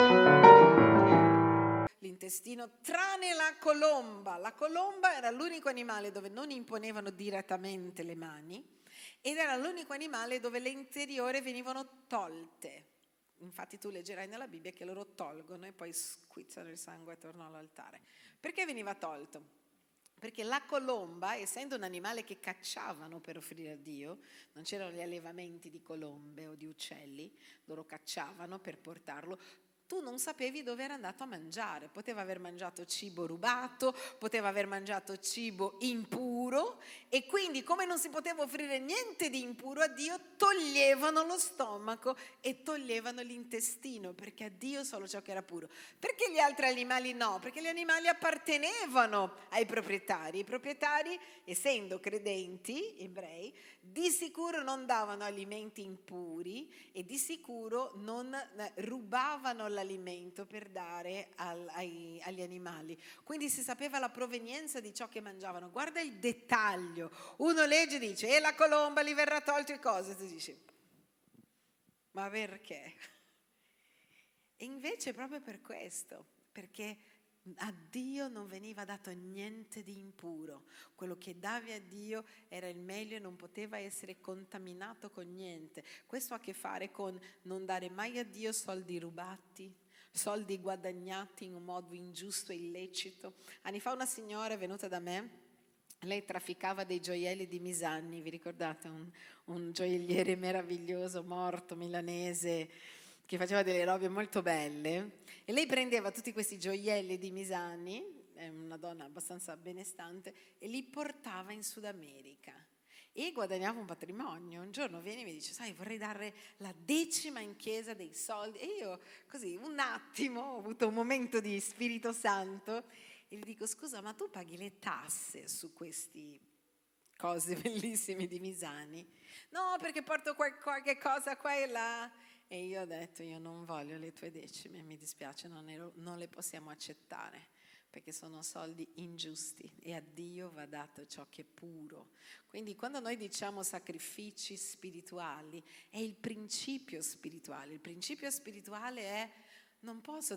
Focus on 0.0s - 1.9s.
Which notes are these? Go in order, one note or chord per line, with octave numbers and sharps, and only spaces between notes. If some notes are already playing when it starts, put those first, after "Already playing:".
Already playing: B3 B4 B5
F#3
D3
G3 A#4 A#5
E3
A2
G3
E3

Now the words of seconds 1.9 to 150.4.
l'intestino, tranne la colomba. La colomba era l'unico animale dove non imponevano direttamente le mani ed era l'unico animale dove le interiore venivano tolte. Infatti tu leggerai nella Bibbia che loro tolgono e poi squizzano il sangue attorno all'altare. Perché veniva tolto? Perché la colomba, essendo un animale che cacciavano per offrire a Dio, non c'erano gli allevamenti di colombe o di uccelli, loro cacciavano per portarlo, tu non sapevi dove era andato a mangiare. Poteva aver mangiato cibo rubato, poteva aver mangiato cibo impuro e quindi come non si poteva offrire niente di impuro a Dio, toglievano lo stomaco e toglievano l'intestino, perché a Dio solo ciò che era puro. Perché gli altri animali no? Perché gli animali appartenevano ai proprietari. I proprietari, essendo credenti, ebrei, di sicuro non davano alimenti impuri e di sicuro non eh, rubavano l'alimento per dare al, ai, agli animali. Quindi si sapeva la provenienza di ciò che mangiavano. Guarda il dettaglio. Uno legge e dice, e la colomba gli verrà tolto e cose. Tu dici, ma perché? E invece proprio per questo, perché a Dio non veniva dato niente di impuro. Quello che davi a Dio era il meglio e non poteva essere contaminato con niente. Questo ha a che fare con non dare mai a Dio soldi rubati, soldi guadagnati in un modo ingiusto e illecito. Anni fa una signora è venuta da me. Lei trafficava dei gioielli di Misanni, vi ricordate? Un, un gioielliere meraviglioso, morto, milanese, che faceva delle robe molto belle e lei prendeva tutti questi gioielli di Misani, è una donna abbastanza benestante, e li portava in Sud America e guadagnava un patrimonio. Un giorno viene e mi dice, sai, vorrei dare la decima in chiesa dei soldi. E io così un attimo ho avuto un momento di Spirito Santo e gli dico, scusa, ma tu paghi le tasse su questi cose bellissime di Misani? No, perché porto qualche cosa qua e là. E io ho detto, io non voglio le tue decime, mi dispiace, non, ero, non le possiamo accettare perché sono soldi ingiusti e a Dio va dato ciò che è puro. Quindi quando noi diciamo sacrifici spirituali, è il principio spirituale. Il principio spirituale è non posso